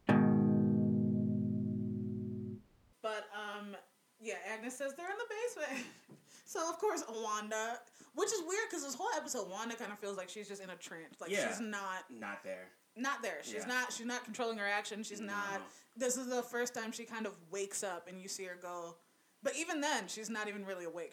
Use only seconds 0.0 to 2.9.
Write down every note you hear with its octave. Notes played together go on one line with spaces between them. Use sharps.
G#2 B2 D#3